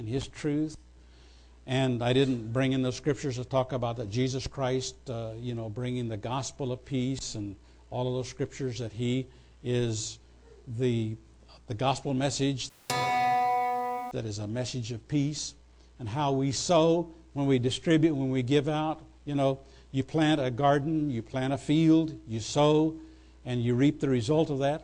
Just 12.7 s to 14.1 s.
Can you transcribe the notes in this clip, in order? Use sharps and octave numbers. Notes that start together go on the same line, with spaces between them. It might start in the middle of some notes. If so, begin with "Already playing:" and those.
B3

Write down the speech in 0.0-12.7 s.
and His truth and I didn't bring in the scriptures to talk about that Jesus Christ, uh, you know, bringing the gospel of peace and all of those scriptures that He is the the gospel message